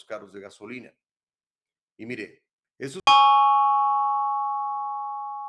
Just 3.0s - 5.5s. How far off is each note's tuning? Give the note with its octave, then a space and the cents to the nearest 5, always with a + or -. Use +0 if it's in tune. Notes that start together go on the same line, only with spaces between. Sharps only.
G#5 +0 C#6 +0 E6 +0